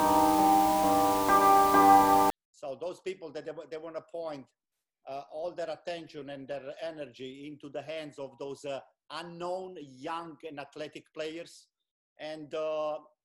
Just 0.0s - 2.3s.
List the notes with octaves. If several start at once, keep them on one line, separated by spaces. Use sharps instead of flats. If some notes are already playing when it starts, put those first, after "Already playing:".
Already playing: G2 D#4
G3
G2
G3 G4
G2 G4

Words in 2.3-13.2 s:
So those people that they, they want to point uh, all their attention and their energy into the hands of those uh, unknown young and athletic players. And uh,